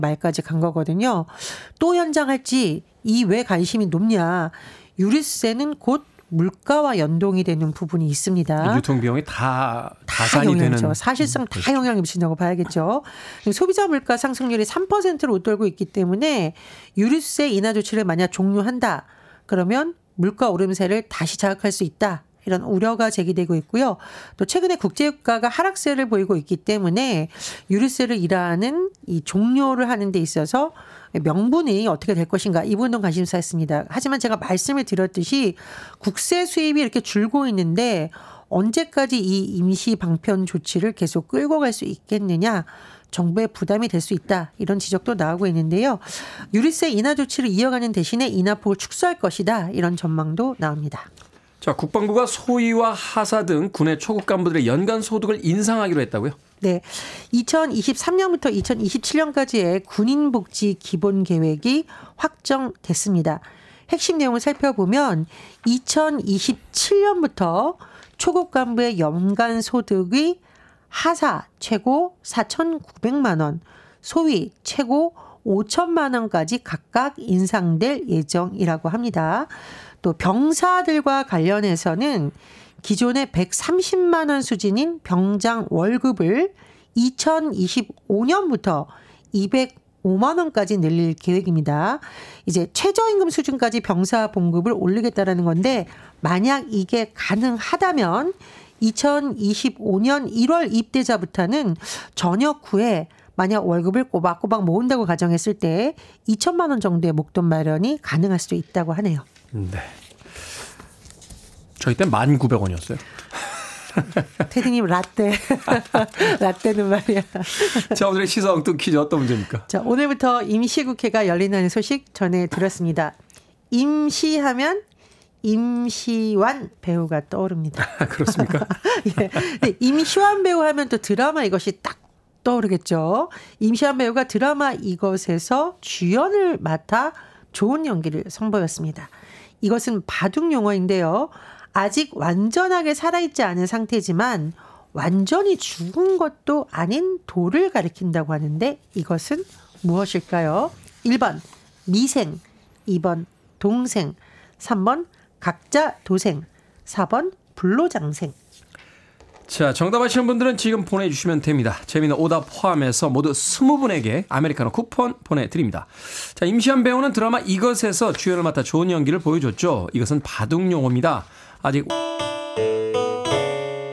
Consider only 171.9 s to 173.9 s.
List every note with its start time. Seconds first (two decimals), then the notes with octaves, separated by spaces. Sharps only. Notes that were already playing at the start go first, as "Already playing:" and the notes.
Already playing: D4 E4
172.20 D4
172.57 A2
172.94 B3
173.25 E4
173.31 C#3 D4